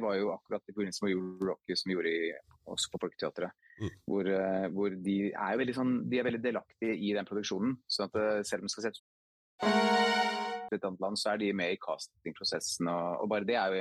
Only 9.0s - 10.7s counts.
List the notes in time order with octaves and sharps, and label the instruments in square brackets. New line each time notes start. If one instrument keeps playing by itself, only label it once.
[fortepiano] G#3 A3 [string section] A#4 F#5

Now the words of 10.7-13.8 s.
på et annet land, så er de med i castingprosessen. Og, og bare det er